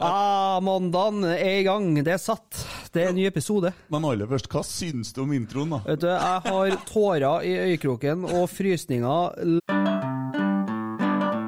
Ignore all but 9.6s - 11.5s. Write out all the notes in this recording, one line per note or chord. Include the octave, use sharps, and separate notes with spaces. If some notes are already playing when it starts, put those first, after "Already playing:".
G3 D4 D5
E5
C3
G3 D4
A2
G3 B3 D4
D5
A2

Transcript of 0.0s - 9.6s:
Ah, mandagen er i gang. Det er satt. Det er en ny episode. Men aller først, hva syns du om introen, da? Vet du, Jeg har tårer i øyekroken og frysninger